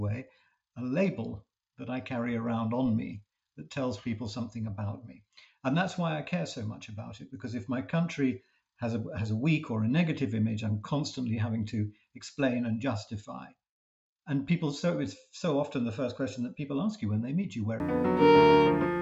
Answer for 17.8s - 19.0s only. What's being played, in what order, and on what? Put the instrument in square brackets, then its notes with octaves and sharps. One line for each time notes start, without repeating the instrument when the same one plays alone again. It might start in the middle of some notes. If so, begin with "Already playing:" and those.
Already playing: [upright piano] F2 D3
B3
F#3
[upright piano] D3 [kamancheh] A#4
[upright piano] D2
D2
F3
F3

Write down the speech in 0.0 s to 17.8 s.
way, a label that I carry around on me that tells people something about me. And that's why I care so much about it, because if my country has a, has a weak or a negative image, I'm constantly having to explain and justify. And people, so it's so often the first question that people ask you when they meet you, where